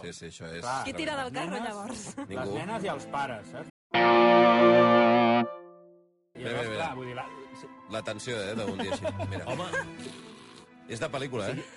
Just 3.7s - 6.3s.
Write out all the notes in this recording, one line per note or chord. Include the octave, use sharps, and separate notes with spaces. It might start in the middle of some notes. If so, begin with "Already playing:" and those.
A#2 F3 D5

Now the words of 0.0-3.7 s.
Sí, sí, això és... Clar. Qui tira del carro, Nenes- llavors? Les Ningú. nenes i els pares, saps?